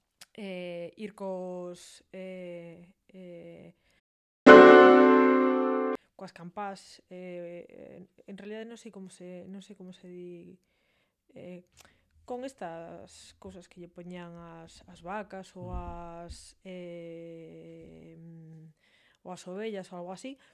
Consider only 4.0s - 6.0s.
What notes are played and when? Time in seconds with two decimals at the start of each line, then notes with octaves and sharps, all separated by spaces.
4.46 C4 D4 F#4 A4 C6 F#6